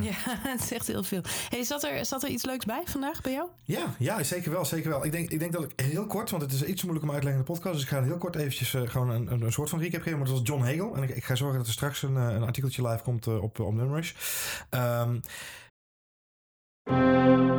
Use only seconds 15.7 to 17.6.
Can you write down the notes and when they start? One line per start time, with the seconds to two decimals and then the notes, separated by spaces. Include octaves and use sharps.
16.89 F1 C3 C4